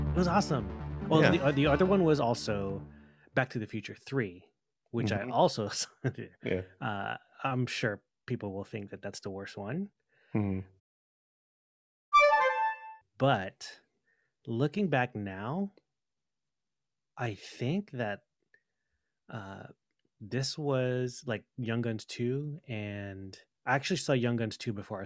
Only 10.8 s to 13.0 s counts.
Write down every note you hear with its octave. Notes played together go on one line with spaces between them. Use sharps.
D6
D5
A5
C5
A5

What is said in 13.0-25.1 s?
But looking back now, I think that uh, this was like Young Guns 2, and I actually saw Young Guns 2 before I